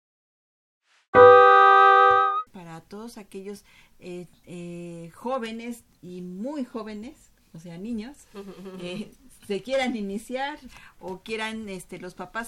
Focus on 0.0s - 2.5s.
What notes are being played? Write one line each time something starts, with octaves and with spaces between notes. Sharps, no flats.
G4 B4 D#6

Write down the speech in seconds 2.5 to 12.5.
para todos aquellos eh, eh, jóvenes y muy jóvenes o sea, niños, eh, se quieran iniciar o quieran este, los papás